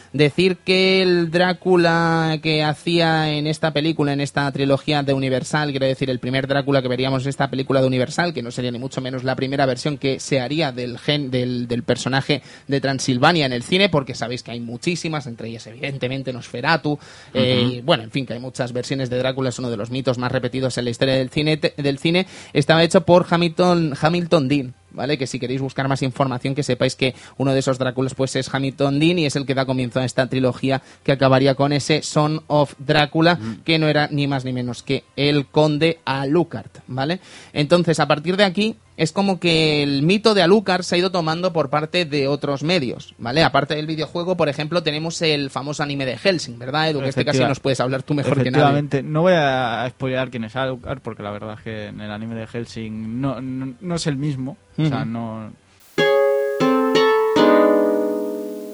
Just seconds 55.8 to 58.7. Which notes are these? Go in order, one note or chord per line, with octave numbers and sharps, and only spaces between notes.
G#4 C#5
C4 A4
A4 A#5 B5 C#6
G#3 B3 D4 D#4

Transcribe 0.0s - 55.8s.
Decir que el Drácula que hacía en esta película, en esta trilogía de Universal, quiero decir, el primer Drácula que veríamos en esta película de Universal, que no sería ni mucho menos la primera versión que se haría del, gen, del, del personaje de Transilvania en el cine, porque sabéis que hay muchísimas, entre ellas evidentemente Nosferatu, eh, y, bueno, en fin, que hay muchas versiones de Drácula, es uno de los mitos más repetidos en la historia del cine, del cine estaba hecho por Hamilton, Hamilton Dean. ¿Vale? Que si queréis buscar más información, que sepáis que uno de esos Dráculas pues es Hamilton Dean y es el que da comienzo a esta trilogía que acabaría con ese Son of Drácula, que no era ni más ni menos que el conde Alucard, ¿vale? Entonces, a partir de aquí, es como que el mito de Alucard se ha ido tomando por parte de otros medios, ¿vale? Aparte del videojuego, por ejemplo, tenemos el famoso anime de Helsing, ¿verdad, Edu? Que este casi nos puedes hablar tú mejor que nadie. Efectivamente, no voy a spoilear quién es Alucard porque la verdad es que en el anime de Helsing no, no, no es el mismo. O sea, no,